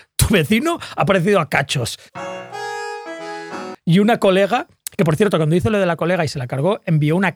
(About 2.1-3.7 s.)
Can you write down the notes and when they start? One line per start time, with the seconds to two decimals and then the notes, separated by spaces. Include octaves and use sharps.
2.15 B1 E3 C#5
2.52 G#4 A#4 G5
3.06 E4 E5
3.19 E3 G#4
3.51 G#2 B2 F#3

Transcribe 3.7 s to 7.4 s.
Y una colega, que por cierto, cuando hizo lo de la colega y se la cargó, envió una